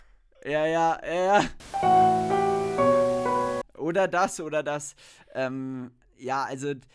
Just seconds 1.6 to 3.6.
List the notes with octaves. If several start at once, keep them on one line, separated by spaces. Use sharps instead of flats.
G5
A2 E3 F#4 F#5
G4 G5
B2 C#5 C#6
B4 B5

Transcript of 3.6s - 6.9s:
oder das, oder das. Ähm, ja, also